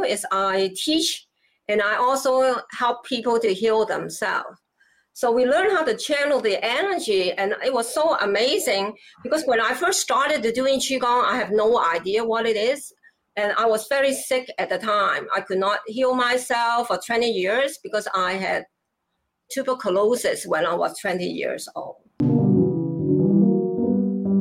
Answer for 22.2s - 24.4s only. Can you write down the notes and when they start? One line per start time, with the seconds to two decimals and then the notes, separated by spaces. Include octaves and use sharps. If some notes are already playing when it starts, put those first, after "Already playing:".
Already playing: B2 D3
22.29 A#3
22.38 G3
22.47 F#3
22.56 C#3 E3
22.98 D3 F#3
23.08 D3 F#3
23.19 E3 G3
23.30 E3 G3
23.41 F#3 A#3
23.78 A#3
23.82 G3 B3
24.25 G3